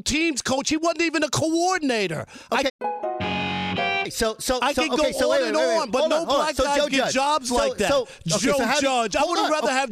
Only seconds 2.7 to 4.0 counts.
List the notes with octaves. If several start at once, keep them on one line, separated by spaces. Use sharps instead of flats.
B4 G#5
F4 F#4 D#5
F#2 G#4
G4 B4 C#5 F5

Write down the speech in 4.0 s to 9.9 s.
I, so so I so, could okay, go so on wait, and wait, wait. on, but Hold no on, black So guys Joe get Judge. jobs So- like that. so- okay, Joe so Judge. I would have rather have